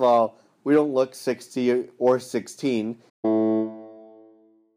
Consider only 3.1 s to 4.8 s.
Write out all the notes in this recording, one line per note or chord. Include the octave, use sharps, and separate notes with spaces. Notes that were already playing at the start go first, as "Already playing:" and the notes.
A2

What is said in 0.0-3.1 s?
of all, we don't look 60 or 16.